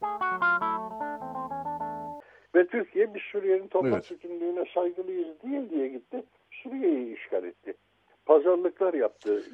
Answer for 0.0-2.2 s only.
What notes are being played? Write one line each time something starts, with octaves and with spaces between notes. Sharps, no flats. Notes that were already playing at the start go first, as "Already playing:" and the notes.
A3 G#4
F#4
F#3
F4
A3 E4
A3
D4
E2 C4
C4
E2 C#4
D4
A3 D4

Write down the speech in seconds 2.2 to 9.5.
Ve Türkiye bir Suriye'nin toprak evet. bütünlüğüne saygılıyız diye diye gitti. Suriye'yi işgal etti. Pazarlıklar yaptı.